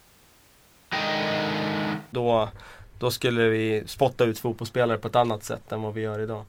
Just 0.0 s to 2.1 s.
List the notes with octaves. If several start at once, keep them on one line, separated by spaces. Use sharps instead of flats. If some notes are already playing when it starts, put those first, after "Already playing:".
D3 D#3 G#3 A#4 D#5 G5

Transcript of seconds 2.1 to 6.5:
Då, då skulle vi spotta ut fotbollsspelare på ett annat sätt än vad vi gör idag.